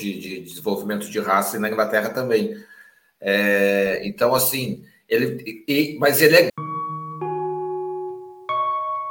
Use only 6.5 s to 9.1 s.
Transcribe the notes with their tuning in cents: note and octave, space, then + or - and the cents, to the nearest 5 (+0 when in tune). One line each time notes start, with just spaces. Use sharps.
D#3 +0 C#6 +25
F#4 +0 G#5 +15
D#5 +0 C#6 +0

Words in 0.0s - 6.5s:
de, de desenvolvimento de raça e na Inglaterra também. É, então, assim, ele, e, mas ele é